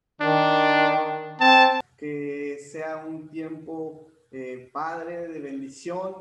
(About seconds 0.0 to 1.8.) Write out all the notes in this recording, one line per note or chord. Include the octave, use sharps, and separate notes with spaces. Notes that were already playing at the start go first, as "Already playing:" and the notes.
D#3 D4
C4 A5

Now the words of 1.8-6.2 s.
que sea un tiempo, eh, Padre, de bendición